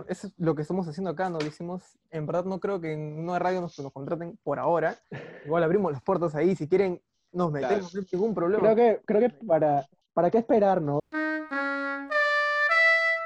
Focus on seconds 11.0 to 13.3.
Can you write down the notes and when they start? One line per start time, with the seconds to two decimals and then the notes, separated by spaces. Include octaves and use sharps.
11.13 D#4
11.51 C#4
12.11 D5
12.70 E5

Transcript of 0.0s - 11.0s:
Eso es lo que estamos haciendo acá, nos decimos, en verdad no creo que en una radio nos, nos contraten por ahora. Igual abrimos las puertas ahí, si quieren nos metemos, no hay ningún problema. Creo que, creo que para, ¿Para qué esperar, no?